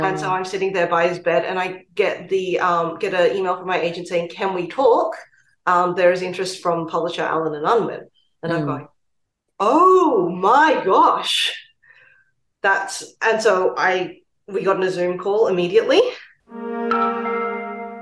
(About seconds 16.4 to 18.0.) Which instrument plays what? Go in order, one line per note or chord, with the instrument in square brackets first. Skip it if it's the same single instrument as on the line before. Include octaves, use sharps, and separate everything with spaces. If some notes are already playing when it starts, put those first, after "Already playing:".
[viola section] G#3 A#3 A#4
[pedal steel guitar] G5 E6
F5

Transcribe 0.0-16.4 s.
And so I'm sitting there by his bed and I get the um, get an email from my agent saying, "Can we talk?" Um, there is interest from publisher Allen and Unwin. And mm. I'm going, "Oh my gosh." That's and so I we got in a Zoom call immediately